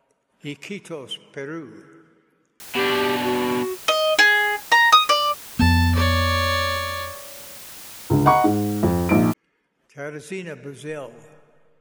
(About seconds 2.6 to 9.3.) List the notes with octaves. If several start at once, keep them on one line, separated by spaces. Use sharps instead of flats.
B2 D4 G4
F#4
D#5
G#4
A#5
D#6
D5
F2 B3 A5
C#5 D5
C#2 D3
D#5 F#5 A#5 B5 C#6
G#2
F2
A#1 D#4 D7